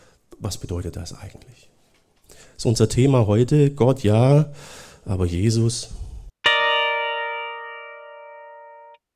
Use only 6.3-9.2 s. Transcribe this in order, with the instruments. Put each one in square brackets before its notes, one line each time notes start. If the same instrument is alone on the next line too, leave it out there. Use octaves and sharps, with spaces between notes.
[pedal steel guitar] A#4 D5 D#5